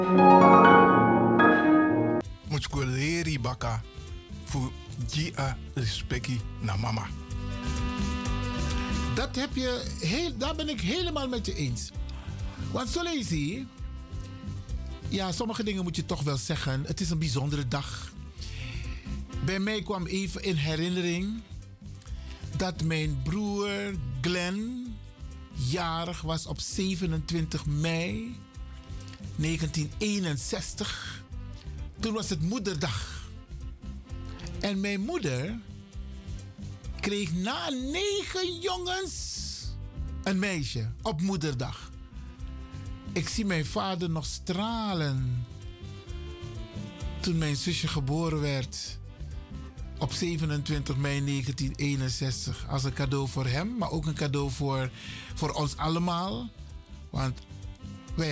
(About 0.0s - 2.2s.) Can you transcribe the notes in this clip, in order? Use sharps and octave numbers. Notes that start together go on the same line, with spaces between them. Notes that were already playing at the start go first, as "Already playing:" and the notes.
Already playing: F#3 D#6
C#4 G#5
A#5
A#3 C#6
D#6
A#3 C#6 F#6
A#2
A#2
D#4 D#6 G#6
D#4
A#2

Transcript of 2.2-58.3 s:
mutsko leri baka. Fu gia respecti na mama. Dat heb je heel, daar ben ik helemaal met je eens. Want zo lees je, ja, sommige dingen moet je toch wel zeggen. Het is een bijzondere dag. Bij mij kwam even in herinnering dat mijn broer Glenn jarig was op 27 mei 1961. Toen was het moederdag. En mijn moeder kreeg na negen jongens een meisje op moederdag. Ik zie mijn vader nog stralen toen mijn zusje geboren werd op 27 mei 1961. Als een cadeau voor hem, maar ook een cadeau voor, voor ons allemaal. Want wij